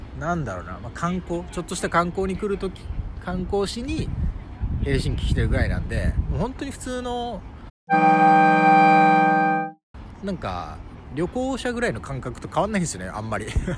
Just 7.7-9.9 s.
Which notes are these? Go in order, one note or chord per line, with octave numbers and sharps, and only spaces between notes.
E3 F#3 G#3 D#4 G5